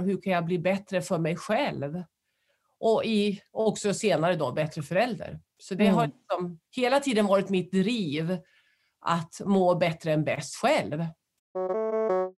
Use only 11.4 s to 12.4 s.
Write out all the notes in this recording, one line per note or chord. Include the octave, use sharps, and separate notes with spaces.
F#3
F#3
A3
A3
F#3